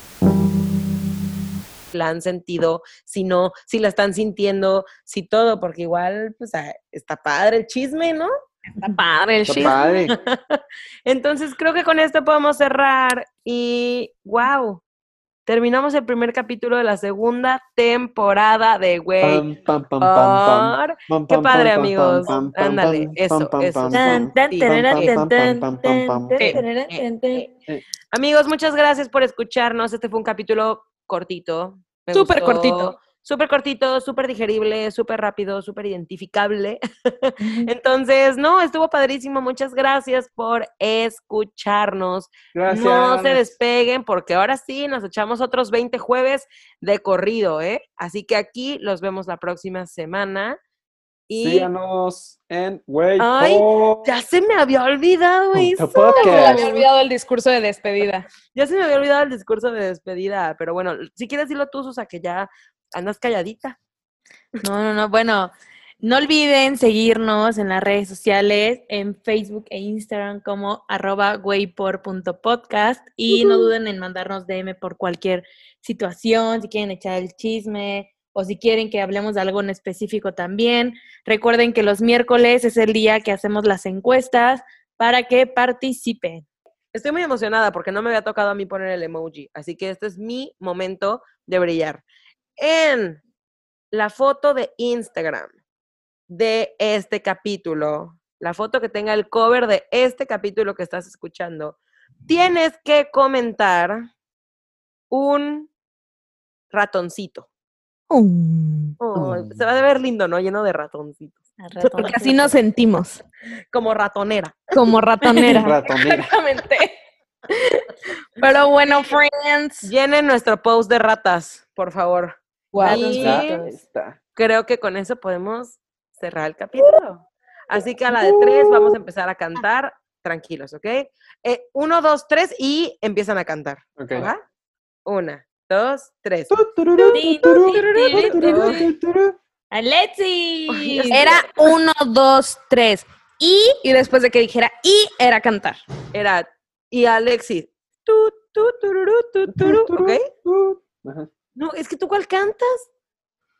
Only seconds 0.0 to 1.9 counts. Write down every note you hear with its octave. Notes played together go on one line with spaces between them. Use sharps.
F#2 E3 G3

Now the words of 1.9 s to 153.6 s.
la han sentido, si no, si la están sintiendo, si todo, porque igual, pues, ah, está padre el chisme, ¿no? Está padre el Está shit. padre. Entonces creo que con esto podemos cerrar y wow, terminamos el primer capítulo de la segunda temporada de Güey. Por- Qué padre, amigos. Ándale, eso, eso. Amigos, muchas gracias por escucharnos. Este fue un capítulo cortito. Súper cortito. Súper cortito, súper digerible, súper rápido, súper identificable. Entonces, no, estuvo padrísimo. Muchas gracias por escucharnos. Gracias. No se despeguen porque ahora sí nos echamos otros 20 jueves de corrido, ¿eh? Así que aquí los vemos la próxima semana. Y Síganos en Wey Ay, ya se me había olvidado eso. Se podcast. me había olvidado el discurso de despedida. Ya se me había olvidado el discurso de despedida, pero bueno, si quieres decirlo tú, Susa, que ya andas calladita. No, no, no. Bueno, no olviden seguirnos en las redes sociales, en Facebook e Instagram como arroba güeypor.podcast y no duden en mandarnos DM por cualquier situación, si quieren echar el chisme o si quieren que hablemos de algo en específico también. Recuerden que los miércoles es el día que hacemos las encuestas para que participen. Estoy muy emocionada porque no me había tocado a mí poner el emoji, así que este es mi momento de brillar. En la foto de Instagram de este capítulo, la foto que tenga el cover de este capítulo que estás escuchando, tienes que comentar un ratoncito. Oh, se va a ver lindo, ¿no? Lleno de ratoncitos. Porque así nos sentimos, Como ratonera. como ratonera. ratonera. Exactamente. Pero bueno, friends. Llenen nuestro post de ratas, por favor. Guau. Y- creo que con eso podemos cerrar el capítulo. Así que a la de tres vamos a empezar a cantar tranquilos, ¿ok? Eh, uno, dos, tres y empiezan a cantar. Ok. ¿va? Una, dos, tres. ¡Alexi! Era uno, dos, tres. Y, y después de que dijera y, era cantar. Era, y Alexis. Tu, tu, tururú, tu, turu, ¿ok? Ajá. No, es que tú cuál cantas.